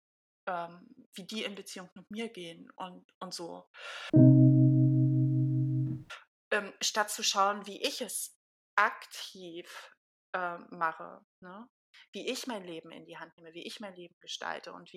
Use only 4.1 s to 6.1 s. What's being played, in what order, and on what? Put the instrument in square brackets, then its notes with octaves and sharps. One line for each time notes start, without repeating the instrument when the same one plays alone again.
[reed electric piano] C3 D#4